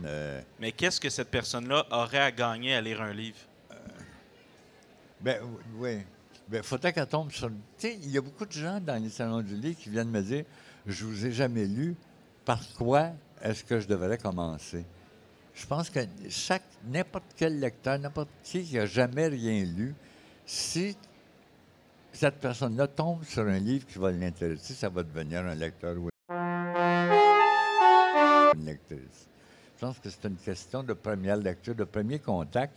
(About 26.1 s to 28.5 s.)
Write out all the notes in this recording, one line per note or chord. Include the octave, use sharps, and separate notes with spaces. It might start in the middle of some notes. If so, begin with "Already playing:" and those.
F3
F3
G#4
A5
F#4
D4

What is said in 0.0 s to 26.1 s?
Euh, Mais qu'est-ce que cette personne-là aurait à gagner à lire un livre? Ben oui. Ben, faudrait qu'elle tombe sur. Tu sais, il y a beaucoup de gens dans les salons du livre qui viennent me dire Je vous ai jamais lu, par quoi est-ce que je devrais commencer? Je pense que chaque n'importe quel lecteur, n'importe qui qui n'a jamais rien lu, si cette personne-là tombe sur un livre qui va l'intéresser, ça va devenir un lecteur ou